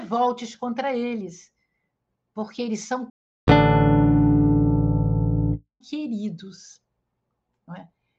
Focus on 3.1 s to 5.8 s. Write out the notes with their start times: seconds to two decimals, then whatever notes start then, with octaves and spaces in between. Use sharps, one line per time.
3.48 A1 D3 D#3 D4